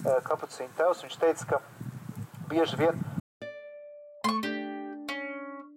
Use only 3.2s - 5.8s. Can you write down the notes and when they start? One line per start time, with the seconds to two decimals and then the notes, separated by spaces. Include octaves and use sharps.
3.42 D5
4.24 A3 C6 C#6
4.43 D4 G4
5.09 C#4